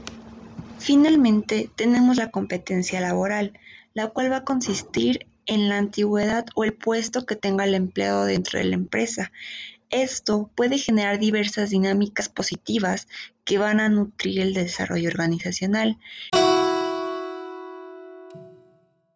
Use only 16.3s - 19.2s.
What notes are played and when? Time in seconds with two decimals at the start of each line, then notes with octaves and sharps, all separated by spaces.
16.33 E4 F#4